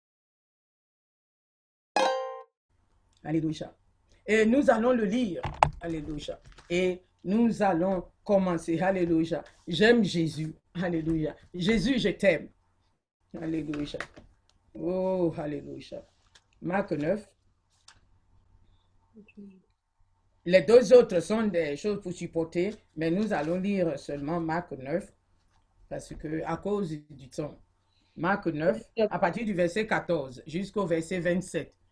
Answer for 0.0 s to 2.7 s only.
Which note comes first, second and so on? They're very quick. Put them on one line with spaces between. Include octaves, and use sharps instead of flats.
G#5 C5 A#4 G5